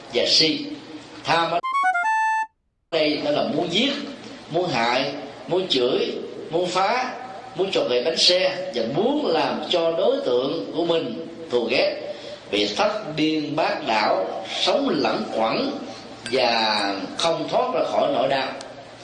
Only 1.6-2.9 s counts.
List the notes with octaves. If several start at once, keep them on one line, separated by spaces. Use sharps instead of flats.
C6
C#6
F#5
F5
A5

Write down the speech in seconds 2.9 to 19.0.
đây đó là muốn giết, muốn hại, muốn chửi, muốn phá, muốn chọc về bánh xe và muốn làm cho đối tượng của mình thù ghét bị thất điên bát đảo, sống lẳng quẩn và không thoát ra khỏi nỗi đau.